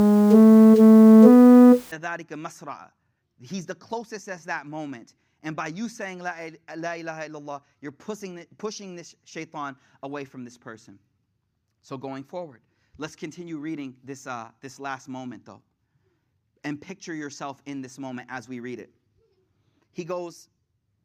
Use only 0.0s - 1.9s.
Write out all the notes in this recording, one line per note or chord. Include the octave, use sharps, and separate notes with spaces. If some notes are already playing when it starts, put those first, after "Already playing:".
Already playing: G#3
A3
A3
B3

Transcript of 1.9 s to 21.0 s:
ذلك مسرع. He's the closest at that moment. And by you saying La, la ilaha illallah, you're pushing, pushing this shaitan away from this person. So going forward, let's continue reading this, uh, this last moment though. And picture yourself in this moment as we read it. He goes,